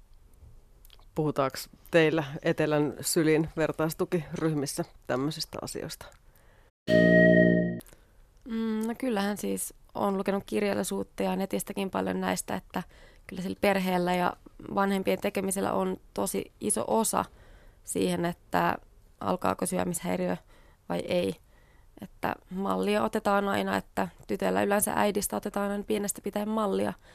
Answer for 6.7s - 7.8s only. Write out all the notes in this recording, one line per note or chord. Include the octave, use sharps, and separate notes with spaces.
A#1 D#5